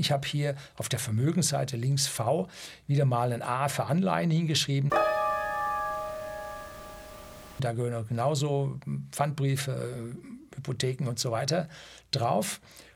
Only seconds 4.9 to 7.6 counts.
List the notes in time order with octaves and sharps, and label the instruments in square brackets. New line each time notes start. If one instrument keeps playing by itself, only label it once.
[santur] D5 D#5 G#5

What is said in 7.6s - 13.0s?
Da gehören genauso Pfandbriefe, Hypotheken und so weiter drauf.